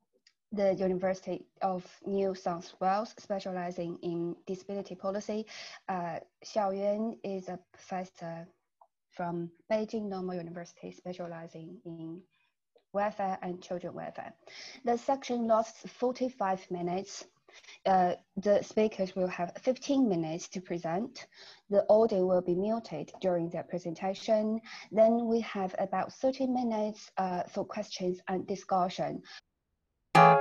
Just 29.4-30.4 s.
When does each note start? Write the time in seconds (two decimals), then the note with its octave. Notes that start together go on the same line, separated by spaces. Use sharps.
30.15 E3 A3 G#4 C#5 F5 G5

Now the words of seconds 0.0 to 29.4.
the University of New South Wales, specializing in disability policy. Uh, Xiao Yuan is a professor from Beijing Normal University, specializing in welfare and children welfare. The section lasts 45 minutes uh, the speakers will have 15 minutes to present. The audio will be muted during their presentation. Then we have about 30 minutes uh, for questions and discussion.